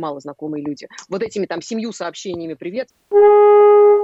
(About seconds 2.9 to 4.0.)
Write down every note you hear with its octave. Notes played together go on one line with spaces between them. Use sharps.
G#4